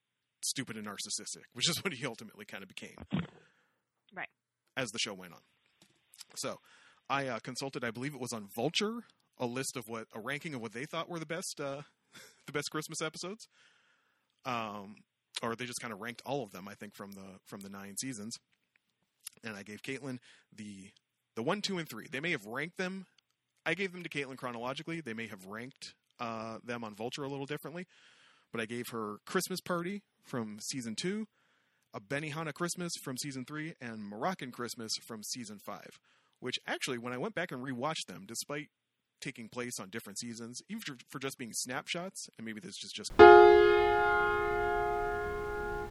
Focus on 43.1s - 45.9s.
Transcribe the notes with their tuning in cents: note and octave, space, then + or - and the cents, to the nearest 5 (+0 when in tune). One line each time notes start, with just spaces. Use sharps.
F4 +20 G#4 +5